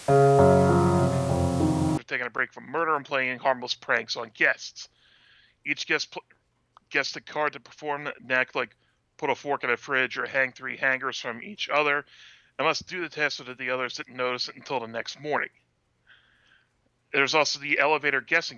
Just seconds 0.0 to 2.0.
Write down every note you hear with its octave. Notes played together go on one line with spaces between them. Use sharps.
C#3
F#2
F3
C3
F2
D#3